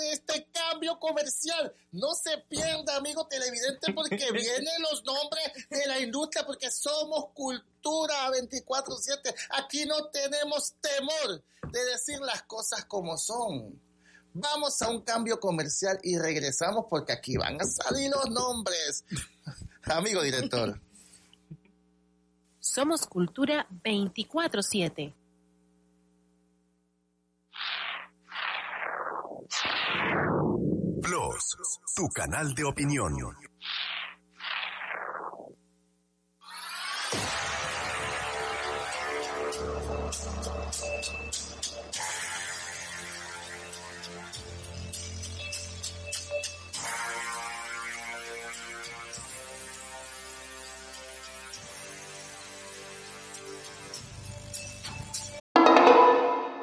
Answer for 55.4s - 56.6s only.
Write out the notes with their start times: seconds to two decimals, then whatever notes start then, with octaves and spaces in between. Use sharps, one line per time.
55.56 E4
55.66 D#5
55.76 F4
55.87 B4